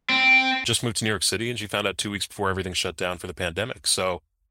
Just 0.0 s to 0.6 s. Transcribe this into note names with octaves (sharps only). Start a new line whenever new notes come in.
C4